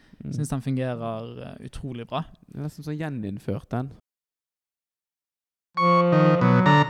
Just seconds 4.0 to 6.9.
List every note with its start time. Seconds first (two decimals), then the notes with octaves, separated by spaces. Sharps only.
5.77 F3 C#6
6.12 D#3
6.41 B2 F#3
6.66 D3 A#5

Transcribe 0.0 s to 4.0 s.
Mm. Syns den fungerer uh, utrolig bra. Det er nesten sånn gjeninnført den.